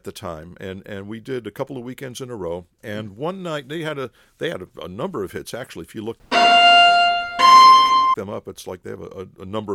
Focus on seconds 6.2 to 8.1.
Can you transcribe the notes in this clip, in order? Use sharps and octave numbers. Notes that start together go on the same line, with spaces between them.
F5
C6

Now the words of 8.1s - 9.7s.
them up, it's like they have a, a, number